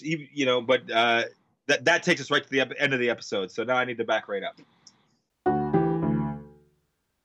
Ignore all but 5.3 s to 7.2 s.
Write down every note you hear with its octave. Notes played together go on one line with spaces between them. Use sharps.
D2 F#4
E3 G4
D2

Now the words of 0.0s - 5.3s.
He, you know, but uh, that that takes us right to the end of the episode. So now I need to back right up.